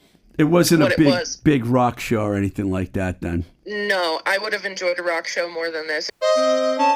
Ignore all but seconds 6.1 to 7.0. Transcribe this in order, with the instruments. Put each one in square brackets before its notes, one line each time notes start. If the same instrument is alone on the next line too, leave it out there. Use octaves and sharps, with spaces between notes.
[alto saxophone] C5 [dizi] D#5
[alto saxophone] C4
[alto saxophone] C#4 [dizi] A5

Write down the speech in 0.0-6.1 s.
It wasn't a big, was. big rock show or anything like that then. No, I would have enjoyed a rock show more than this.